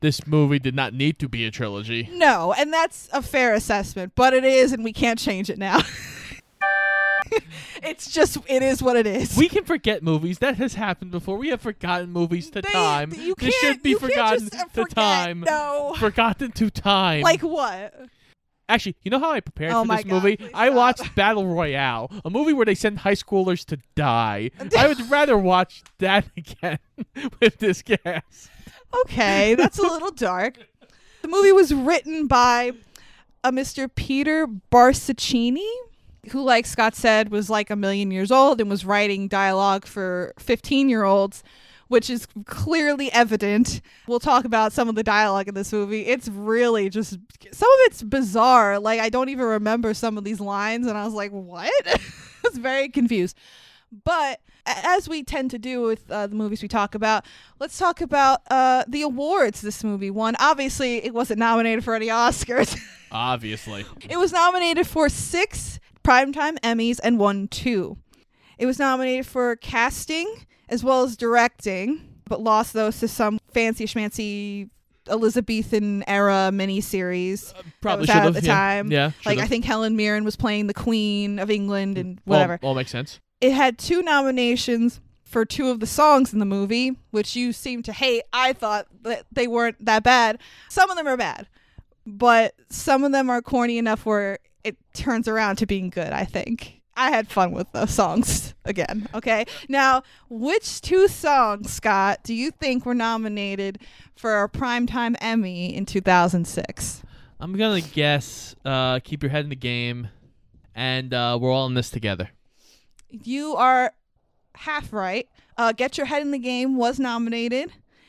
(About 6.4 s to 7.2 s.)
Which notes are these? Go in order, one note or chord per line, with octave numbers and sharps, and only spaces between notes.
D5 G5